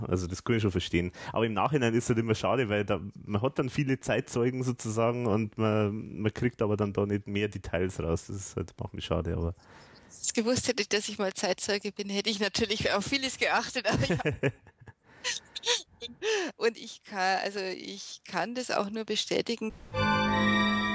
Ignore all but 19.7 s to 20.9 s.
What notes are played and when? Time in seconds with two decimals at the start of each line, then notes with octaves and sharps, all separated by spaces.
19.92 G#1 C5 A5 D6 F#6
20.28 G#2 E4 D6 A#6